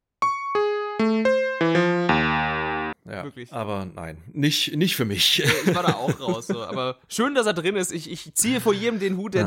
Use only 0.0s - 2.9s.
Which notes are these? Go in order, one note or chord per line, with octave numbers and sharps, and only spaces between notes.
C#6
G#4
A3
C5
E3
F3
D#2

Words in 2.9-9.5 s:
Ja, Wirklich. Aber nein, nicht, nicht für mich. Ich war da auch raus. So. Aber schön, dass er drin ist. Ich, ich ziehe vor jedem den Hut, der, ja.